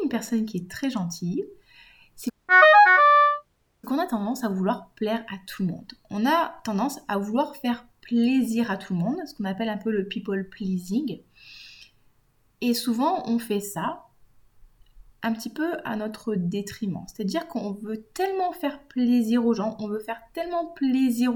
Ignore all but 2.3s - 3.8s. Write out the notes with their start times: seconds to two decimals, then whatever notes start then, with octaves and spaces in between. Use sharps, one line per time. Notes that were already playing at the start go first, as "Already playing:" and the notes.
2.50 F#4
2.62 D#5
2.74 G#5
2.85 F#4
2.97 D5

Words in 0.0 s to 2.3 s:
une personne qui est très gentille, c'est